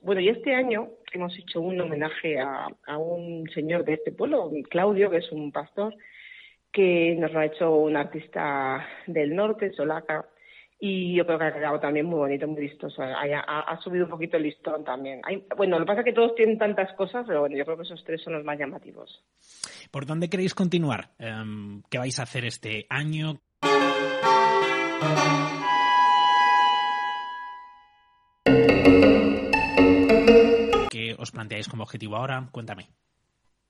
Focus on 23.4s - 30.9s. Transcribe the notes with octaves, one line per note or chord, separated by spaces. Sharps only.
C#4 F4 G#4
C5
A3 G4
E4
D3
C#4 D4 F#4
G#5 B5
C2
G2
F#2
G#2
A5
F#2
A3
A#3
G#4